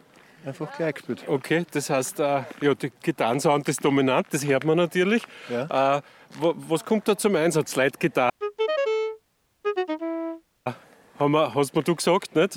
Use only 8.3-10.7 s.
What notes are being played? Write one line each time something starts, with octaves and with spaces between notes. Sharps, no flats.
G#4
A4
D#5
C#5
A4
G#4
F#4
D#4
E4